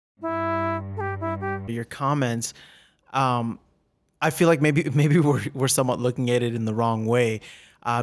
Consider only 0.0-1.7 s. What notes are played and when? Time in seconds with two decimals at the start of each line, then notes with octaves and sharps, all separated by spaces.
0.22 G2 E4
0.97 A4
1.01 G4
1.21 E4
1.41 G4